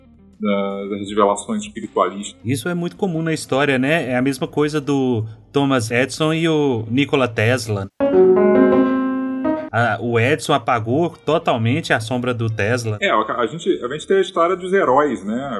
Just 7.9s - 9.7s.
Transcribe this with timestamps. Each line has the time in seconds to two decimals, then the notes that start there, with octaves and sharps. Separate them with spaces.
8.00 C#4
8.13 F#3
8.24 F#3
8.36 G#3
8.55 C4
8.72 C4
9.44 D#4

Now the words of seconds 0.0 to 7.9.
da, das revelações espiritualistas. Isso é muito comum na história, né? É a mesma coisa do Thomas Edison e o Nikola Tesla.